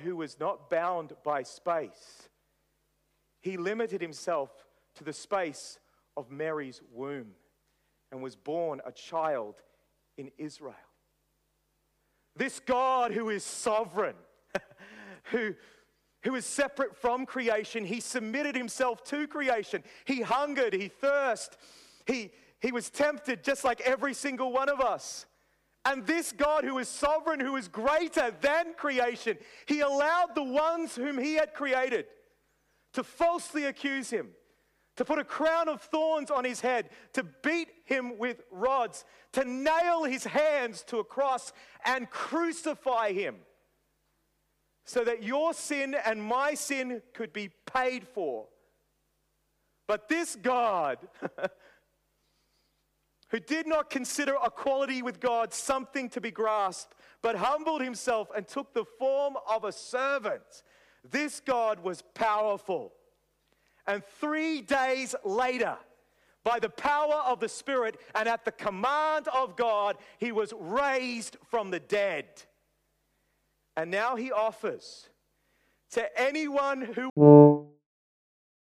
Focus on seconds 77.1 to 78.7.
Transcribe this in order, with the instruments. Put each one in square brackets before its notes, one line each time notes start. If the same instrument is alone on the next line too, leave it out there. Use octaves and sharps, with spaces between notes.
[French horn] D3